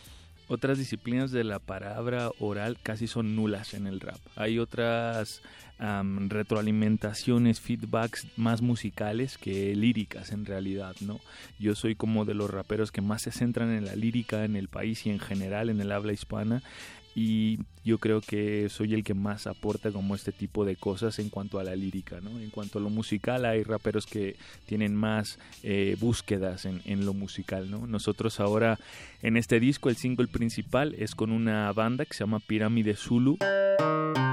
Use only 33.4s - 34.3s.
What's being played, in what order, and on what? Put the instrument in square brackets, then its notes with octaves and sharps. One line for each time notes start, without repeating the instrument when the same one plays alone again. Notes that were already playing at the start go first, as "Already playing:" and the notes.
[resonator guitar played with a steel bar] G3
D#3
C3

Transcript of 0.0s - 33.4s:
Otras disciplinas de la palabra oral casi son nulas en el rap. Hay otras retroalimentaciones, feedbacks más musicales que líricas en realidad, ¿no? Yo soy como de los raperos que más se centran en la lírica en el país y en general en el habla hispana y yo creo que soy el que más aporta como este tipo de cosas en cuanto a la lírica, ¿no? En cuanto a lo musical hay raperos que tienen más eh, búsquedas en, en, lo musical, ¿no? Nosotros ahora en este disco el single principal es con una banda que se llama Pirámide Zulu